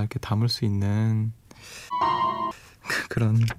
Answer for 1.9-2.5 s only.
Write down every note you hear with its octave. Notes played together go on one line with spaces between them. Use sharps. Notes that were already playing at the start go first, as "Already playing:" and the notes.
Already playing: B5 C#6
A#5 C6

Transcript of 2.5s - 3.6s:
그런